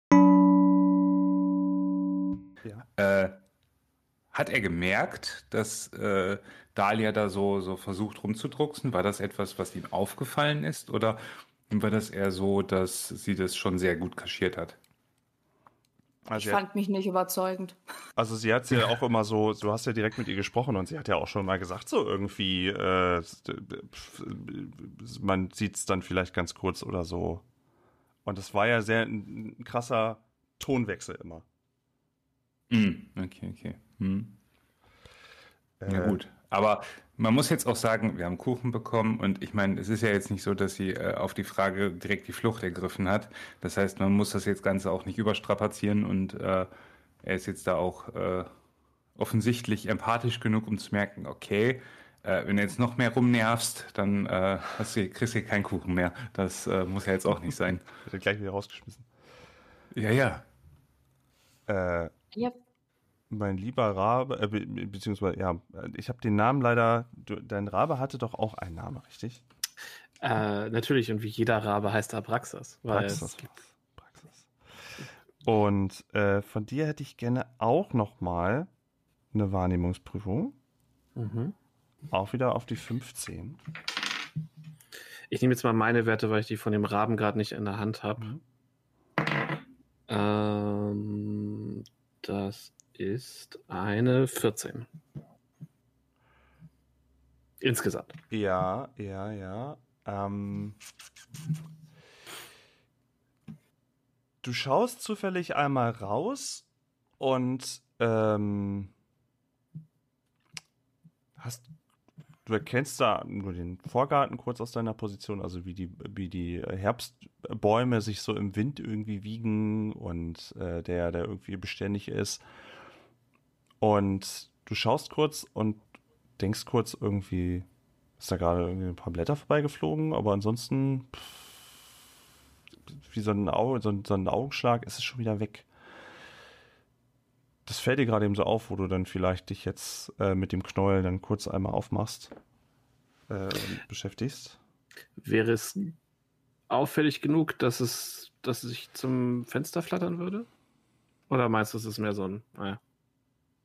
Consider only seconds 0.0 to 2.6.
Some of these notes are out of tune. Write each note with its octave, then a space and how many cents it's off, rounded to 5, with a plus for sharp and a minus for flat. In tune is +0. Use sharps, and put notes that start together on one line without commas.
F#3 +0 D4 -40 B5 +0